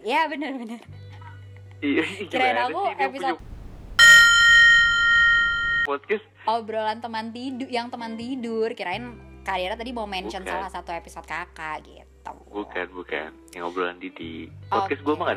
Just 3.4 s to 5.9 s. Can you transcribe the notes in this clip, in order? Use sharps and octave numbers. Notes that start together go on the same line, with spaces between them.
F6 A#6 G7